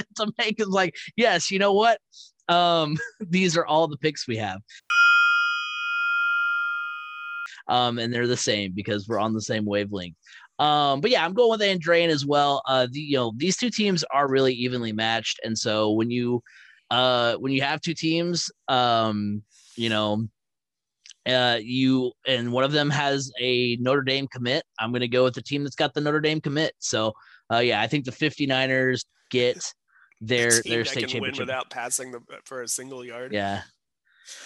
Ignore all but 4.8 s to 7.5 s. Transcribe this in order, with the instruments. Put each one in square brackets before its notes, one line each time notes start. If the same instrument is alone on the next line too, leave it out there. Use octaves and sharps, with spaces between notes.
[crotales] D#6 F6 D#7 F#7